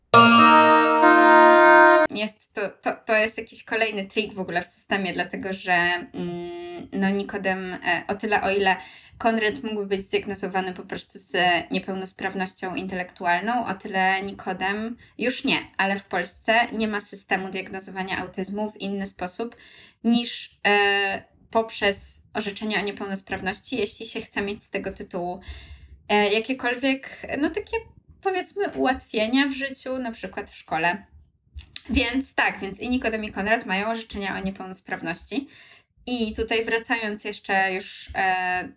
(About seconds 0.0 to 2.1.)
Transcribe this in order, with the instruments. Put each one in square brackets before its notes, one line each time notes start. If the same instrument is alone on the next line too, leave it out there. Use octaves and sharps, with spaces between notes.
[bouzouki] A#3
[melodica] D#4 D#5 E6
D#4 F4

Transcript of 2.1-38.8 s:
jest to, to, to jest jakiś kolejny trik w ogóle w systemie, dlatego że mm, no Nikodem e, o tyle, o ile Konrad mógłby być zdiagnozowany po prostu z niepełnosprawnością intelektualną, o tyle Nikodem już nie, ale w Polsce nie ma systemu diagnozowania autyzmu w inny sposób niż e, poprzez orzeczenie o niepełnosprawności, jeśli się chce mieć z tego tytułu e, jakiekolwiek, no takie powiedzmy ułatwienia w życiu, na przykład w szkole. Więc tak, więc i Nikodem i Konrad mają orzeczenia o niepełnosprawności. I tutaj wracając jeszcze już e,